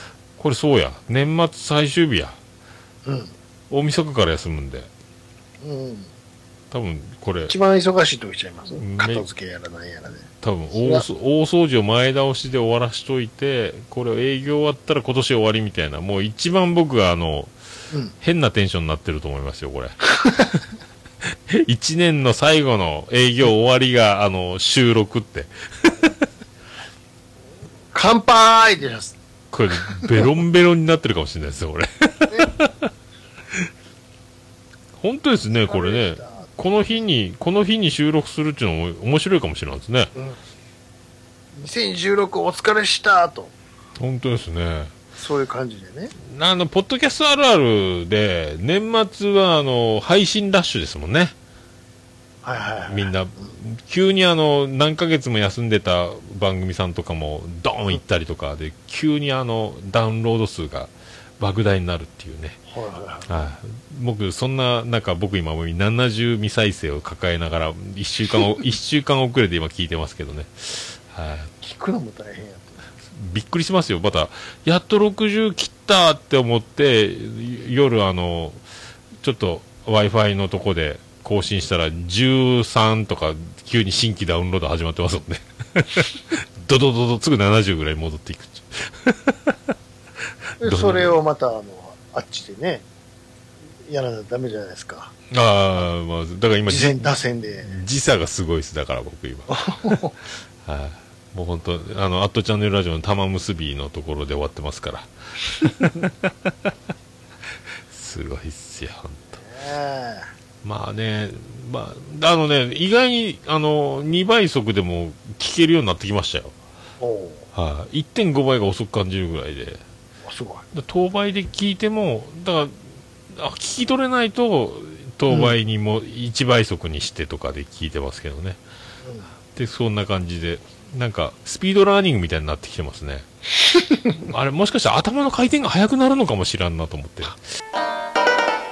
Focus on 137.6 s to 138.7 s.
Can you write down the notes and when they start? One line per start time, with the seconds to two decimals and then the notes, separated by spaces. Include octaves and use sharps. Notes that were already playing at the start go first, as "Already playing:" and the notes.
Already playing: A4
137.73 G3 A#3 D#4
138.15 G3 C4 D#4 A#4
138.27 B4
138.38 A#4
138.48 A4